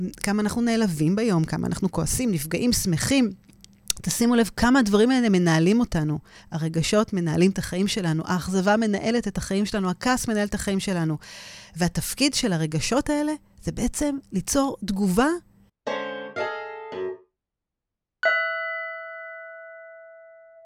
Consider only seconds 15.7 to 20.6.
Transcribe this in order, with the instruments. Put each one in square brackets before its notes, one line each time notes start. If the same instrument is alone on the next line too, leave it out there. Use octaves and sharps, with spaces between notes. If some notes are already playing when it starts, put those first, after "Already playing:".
[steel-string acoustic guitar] D3 G#3 C#4 C5 C#5
G#4 A4 D5 D#5 F5
F#2
[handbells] E5 F#6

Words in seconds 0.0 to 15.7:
כמה אנחנו נעלבים ביום, כמה אנחנו כועסים, נפגעים, שמחים. תשימו לב כמה הדברים האלה מנהלים אותנו. הרגשות מנהלים את החיים שלנו, האכזבה מנהלת את החיים שלנו, הכעס מנהל את החיים שלנו. והתפקיד של הרגשות האלה זה בעצם ליצור תגובה